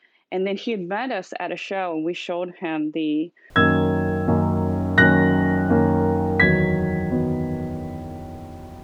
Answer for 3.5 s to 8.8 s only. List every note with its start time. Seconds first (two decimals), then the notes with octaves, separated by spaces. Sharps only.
3.56 F#2 D#3 A#3 C#4 E6 G#6
4.27 F#2 D#3 A#3 C#4
4.98 F#2 D#3 A#3 C#4 F#6 A#6
5.70 F#2 D#3 A#3 C#4
6.40 E2 D#3 F#3 B3 G#6 B6
7.11 D#3 F#3 B3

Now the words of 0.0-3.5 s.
And then he had met us at a show, and we showed him the